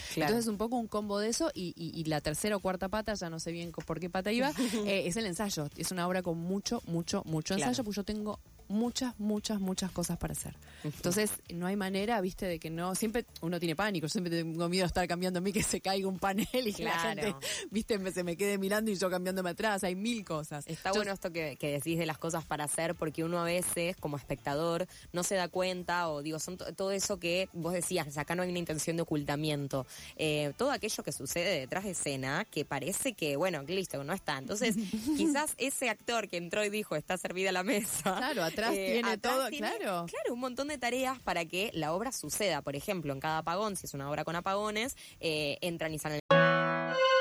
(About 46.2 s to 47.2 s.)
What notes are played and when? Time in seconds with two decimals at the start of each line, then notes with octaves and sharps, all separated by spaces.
46.31 E3 B3 C#5
46.87 C5 F#6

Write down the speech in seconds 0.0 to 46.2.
Claro. Entonces, un poco un combo de eso, y, y- y la tercera o cuarta pata, ya no sé bien por qué pata iba, eh, es el ensayo. Es una obra con mucho, mucho, mucho Claro. ensayo, pues yo tengo muchas, muchas, muchas cosas para hacer. Entonces, no hay manera, viste, de que no. Siempre uno tiene pánico. Yo siempre tengo miedo de estar cambiando a mí que se caiga un panel y que la Claro. gente, viste, se me quede mirando y yo cambiándome atrás. Hay mil cosas. Está Yo- bueno esto que, que decís de las cosas para hacer, porque uno a veces, como espectador, no se da cuenta, o digo, son to- todo eso que vos decías, acá no hay una intención de ocultamiento. Eh, todo aquello que sucede detrás de escena, que parece que, bueno, listo, no está. Entonces, quizás ese actor que entró y dijo, está servida la mesa. Claro, atrás atrás tiene atrás todo, tiene, claro. Claro, un montón de tareas para que la obra suceda. Por ejemplo, en cada apagón, si es una obra con apagones, eh, entran y salen